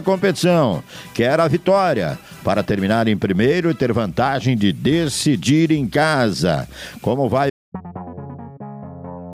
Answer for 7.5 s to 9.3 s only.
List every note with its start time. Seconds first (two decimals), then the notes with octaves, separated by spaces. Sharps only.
7.74 F2 F#3
7.85 F3
7.95 F2 F#3
8.07 B3
8.17 C#3 G#3
8.30 B3
8.39 C#3 A#3
8.60 C#3 G#3
8.82 F2
9.04 F2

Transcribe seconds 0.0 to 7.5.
competição, quer a vitória para terminar em primeiro e ter vantagem de decidir em casa. Como vai